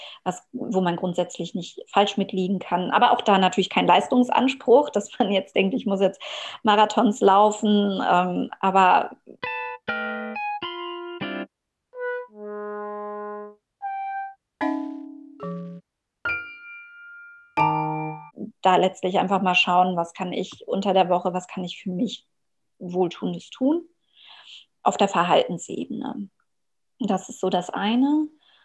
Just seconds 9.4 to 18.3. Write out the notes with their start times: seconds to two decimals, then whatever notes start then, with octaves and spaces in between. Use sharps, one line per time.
9.44 B4 A5
9.88 A3 B4 D#5 G5 F6
10.36 G#5
10.63 F4 B5 C6
11.21 G3 C4 D4 E4 F4
11.96 B4
12.31 G#3
13.84 G5
14.61 C#4 D#4 D#5 E5 F#5
15.40 F3 G#4
16.25 F6 D7
17.57 D#3 A5 A#5 D6 D7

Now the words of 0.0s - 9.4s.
was, wo man grundsätzlich nicht falsch mitliegen kann. Aber auch da natürlich kein Leistungsanspruch, dass man jetzt denkt, ich muss jetzt Marathons laufen, ähm, aber